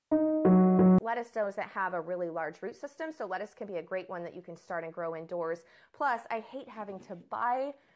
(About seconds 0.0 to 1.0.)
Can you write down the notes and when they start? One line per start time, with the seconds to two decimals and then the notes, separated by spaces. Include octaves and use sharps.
0.11 D#4
0.45 F#3
0.79 F#3